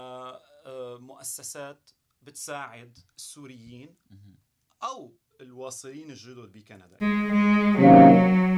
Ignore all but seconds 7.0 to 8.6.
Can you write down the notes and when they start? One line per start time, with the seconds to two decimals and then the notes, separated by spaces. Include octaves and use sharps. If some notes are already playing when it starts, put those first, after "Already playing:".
Already playing: G#3
7.32 G#3
7.77 C3 D#3 F#3 A#3 C#4